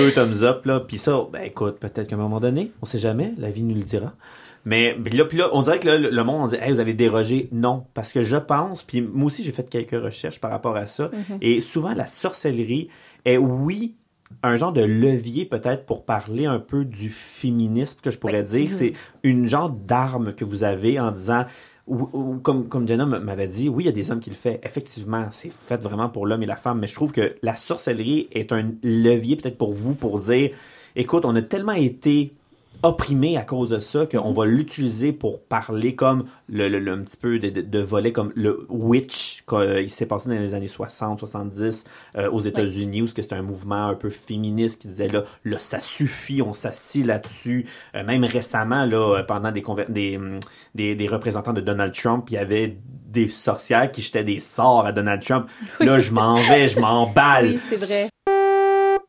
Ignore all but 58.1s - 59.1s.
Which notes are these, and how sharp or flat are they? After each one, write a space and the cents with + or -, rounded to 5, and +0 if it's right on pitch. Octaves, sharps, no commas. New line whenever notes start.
G4 -5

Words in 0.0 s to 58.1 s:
Deux thumbs up, là. Puis ça, ben, écoute, peut-être qu'à un moment donné, on sait jamais, la vie nous le dira. Mais puis là, puis là, on dirait que là, le le monde, on dit, hey, vous avez dérogé. Non, parce que je pense, puis moi aussi, j'ai fait quelques recherches par rapport à ça. Et souvent, la sorcellerie est, oui, un genre de levier peut-être pour parler un peu du féminisme que je pourrais dire. C'est une genre d'arme que vous avez en disant, ou, ou comme, comme Jenna m'avait dit, oui, il y a des hommes qui le font. Effectivement, c'est fait vraiment pour l'homme et la femme, mais je trouve que la sorcellerie est un levier peut-être pour vous pour dire, écoute, on a tellement été opprimé à cause de ça qu'on va l'utiliser pour parler comme le, le, le- un petit peu de, de, de volets comme le witch qu'il s'est passé dans les années 60 70 euh, aux États-Unis où c'était un mouvement un peu féministe qui disait là là ça suffit on s'assit là-dessus. Euh, même récemment là euh, pendant des, des, hum, des des représentants de Donald Trump il y avait des sorcières qui jetaient des sorts à Donald Trump là je m'en vais je m'emballe Oui, c'est vrai.